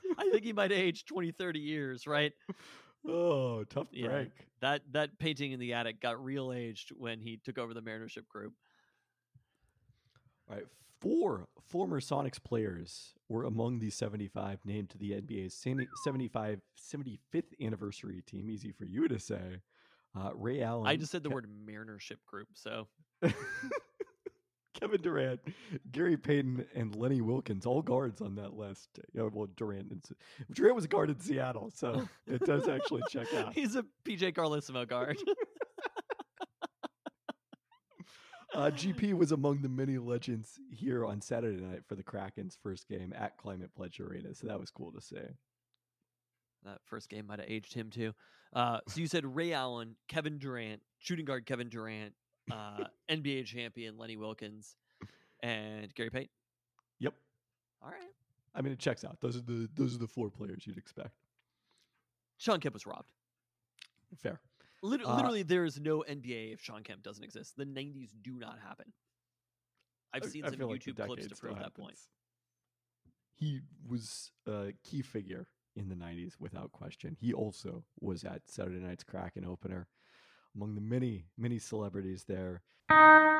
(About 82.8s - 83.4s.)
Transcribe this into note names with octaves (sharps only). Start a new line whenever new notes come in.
D#4